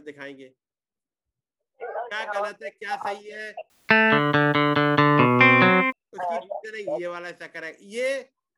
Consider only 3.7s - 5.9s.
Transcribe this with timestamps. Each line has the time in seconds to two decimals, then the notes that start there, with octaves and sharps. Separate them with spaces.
3.91 A3
4.12 D3
4.34 D3
4.55 D3
4.76 D3
4.98 D3
5.19 B2
5.41 C4
5.62 F#3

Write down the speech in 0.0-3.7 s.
दिखाएँगे। क्या गलत है? क्या सही है?